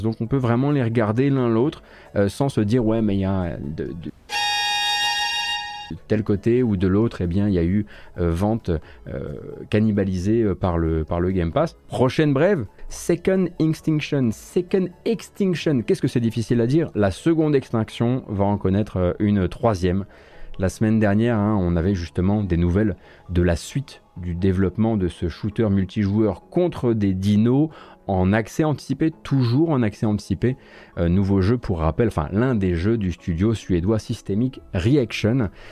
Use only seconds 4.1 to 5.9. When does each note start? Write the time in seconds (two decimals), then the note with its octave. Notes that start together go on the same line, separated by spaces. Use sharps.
4.29 G#5 A#5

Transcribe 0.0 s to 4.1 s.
Donc on peut vraiment les regarder l'un l'autre euh, sans se dire ouais mais il y a de,